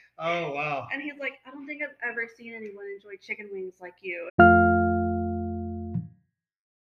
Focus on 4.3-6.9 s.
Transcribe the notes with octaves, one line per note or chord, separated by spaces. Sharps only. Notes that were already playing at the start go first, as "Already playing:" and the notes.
F2 A3 F4 F5 F6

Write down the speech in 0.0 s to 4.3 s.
Oh wow! and he's like, "I don't think I've ever seen anyone enjoy chicken wings like you."